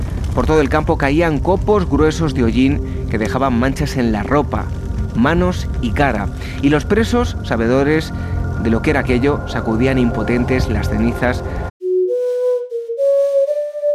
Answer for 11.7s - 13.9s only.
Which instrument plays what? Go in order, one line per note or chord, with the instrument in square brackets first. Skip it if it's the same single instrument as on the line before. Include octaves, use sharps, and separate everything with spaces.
[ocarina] F#4
B4
A#4
C#5
D5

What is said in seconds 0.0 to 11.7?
Por todo el campo caían copos gruesos de hollín que dejaban manchas en la ropa, manos y cara, y los presos, sabedores de lo que era aquello, sacudían impotentes las cenizas,